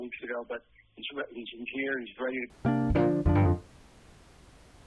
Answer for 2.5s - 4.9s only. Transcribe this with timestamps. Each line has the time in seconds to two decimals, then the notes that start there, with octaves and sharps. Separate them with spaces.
2.65 C3 A#3 D4
2.90 G2
2.95 A#2 D3 F3 D4
3.25 F2 D3 F3 D4
3.35 G2
3.45 F2